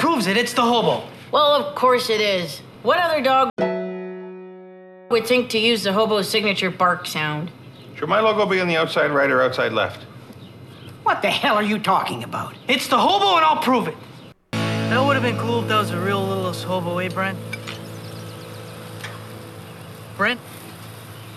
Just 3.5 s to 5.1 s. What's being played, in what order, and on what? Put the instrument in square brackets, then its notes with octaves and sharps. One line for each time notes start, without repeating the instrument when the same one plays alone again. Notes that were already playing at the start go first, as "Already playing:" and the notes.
[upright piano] F#3 [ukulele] B4 E5 A5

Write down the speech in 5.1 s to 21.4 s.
would think to use the hobo's signature bark sound? Should my logo be on the outside right or outside left? What the hell are you talking about? It's the hobo, and I'll prove it. That would have been cool if that was a real little hobo, eh, Brent? Brent?